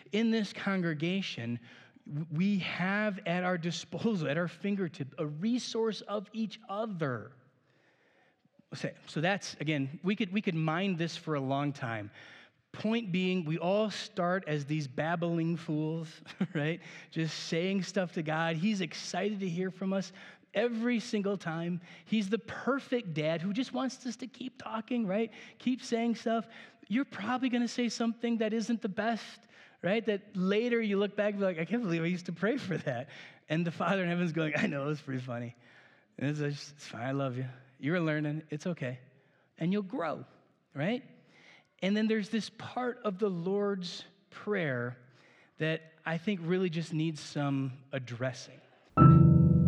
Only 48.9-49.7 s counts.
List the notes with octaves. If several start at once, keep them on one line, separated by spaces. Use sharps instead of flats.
F#1 E2 C#3 E3 E6